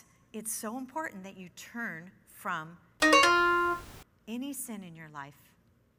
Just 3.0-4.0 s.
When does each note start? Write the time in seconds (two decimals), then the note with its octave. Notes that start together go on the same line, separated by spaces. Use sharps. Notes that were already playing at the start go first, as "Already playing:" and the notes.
3.02 D#4
3.13 C#5
3.23 F4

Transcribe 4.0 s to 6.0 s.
any sin in your life.